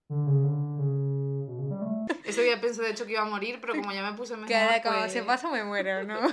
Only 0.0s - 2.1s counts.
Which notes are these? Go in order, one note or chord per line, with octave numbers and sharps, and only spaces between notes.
D3
C#3
D3
C#3
B2
C#3
G3
A3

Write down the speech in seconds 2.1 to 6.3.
Ese día pensé de hecho que iba a morir, pero como ya me puse mejor... Como pues se pasa me muero, ¿no?